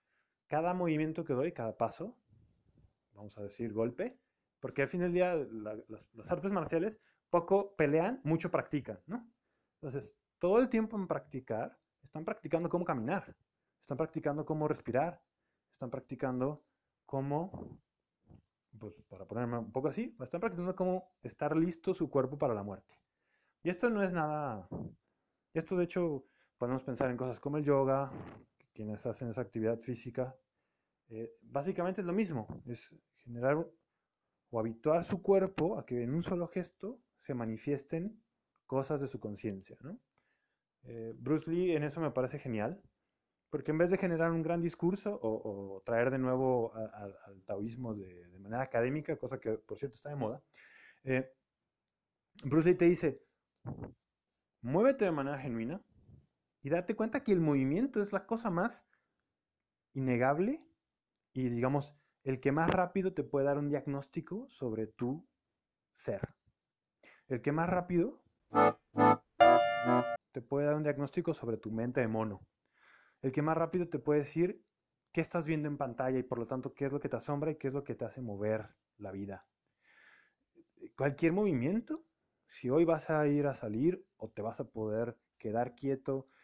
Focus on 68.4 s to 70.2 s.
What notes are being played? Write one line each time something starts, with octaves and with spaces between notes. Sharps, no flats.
A2 E3 B3 D4 A4
A2 E3 B3 D4 A4
B2 B3 E4 D5 F5
B2 B3 E4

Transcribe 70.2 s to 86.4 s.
te puede dar un diagnóstico sobre tu mente de mono. El que más rápido te puede decir qué estás viendo en pantalla y por lo tanto qué es lo que te asombra y qué es lo que te hace mover la vida. Cualquier movimiento, si hoy vas a ir a salir o te vas a poder quedar quieto,